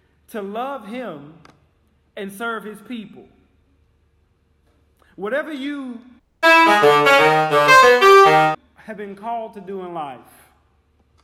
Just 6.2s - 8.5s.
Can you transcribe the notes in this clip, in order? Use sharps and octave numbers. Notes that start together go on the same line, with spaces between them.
E4
G#3
D3
C#4
D#3
D3
C5
B3
G4
D#3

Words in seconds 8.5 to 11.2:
have been called to do in life,